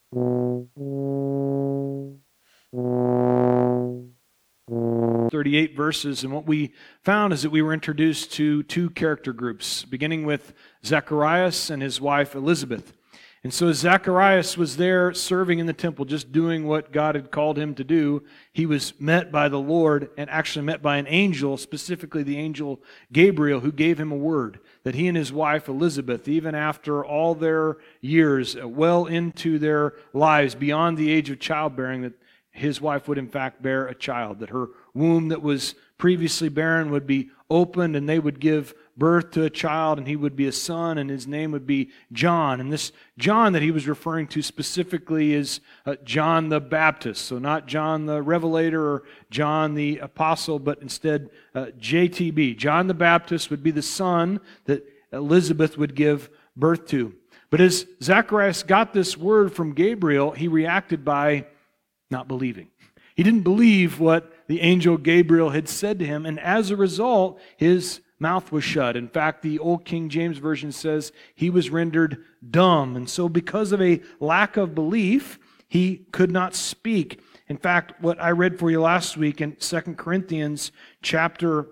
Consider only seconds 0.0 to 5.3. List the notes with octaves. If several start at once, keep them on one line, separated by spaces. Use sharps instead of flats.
B2
C#3
B2
A#2